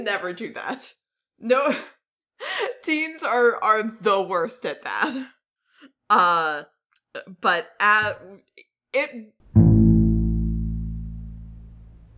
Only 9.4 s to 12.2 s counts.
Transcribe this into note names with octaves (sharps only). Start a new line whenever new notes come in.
A1 A2